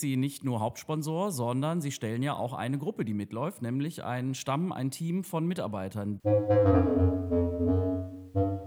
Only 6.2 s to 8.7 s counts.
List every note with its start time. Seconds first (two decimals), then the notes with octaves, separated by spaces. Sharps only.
6.26 G#2
6.49 G#2
6.65 G2
6.73 F#2
6.87 F2
6.96 F#2
7.31 F2
7.60 F2
7.66 F#2
8.36 G2